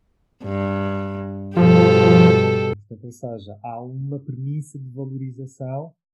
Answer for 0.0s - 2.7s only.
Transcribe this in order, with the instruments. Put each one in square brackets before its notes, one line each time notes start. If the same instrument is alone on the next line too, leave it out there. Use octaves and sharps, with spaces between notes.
[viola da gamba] G2
[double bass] G2 B2 [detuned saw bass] F3 [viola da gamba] G4 A4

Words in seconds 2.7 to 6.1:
Portanto, ou seja, há uma premissa de valorização,